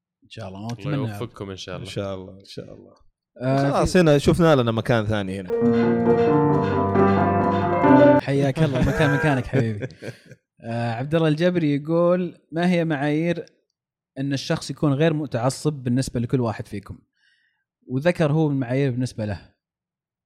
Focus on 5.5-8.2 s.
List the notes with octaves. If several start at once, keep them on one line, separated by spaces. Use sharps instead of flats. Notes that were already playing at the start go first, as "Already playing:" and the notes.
Already playing: A#3 A#4
A#2
F3
F3 A#3 A#4
D3
G2
G2
G2 G3 G4
G2 F3 F4
G2
F3
C5
C3 D4 D5
D4 D5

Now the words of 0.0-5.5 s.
إن شاء الله الله نتمنى يوفقكم إن شاء إن الله. شاء الله إن شاء الله. آه، خلاص هنا شفنا لنا مكان ثاني هنا.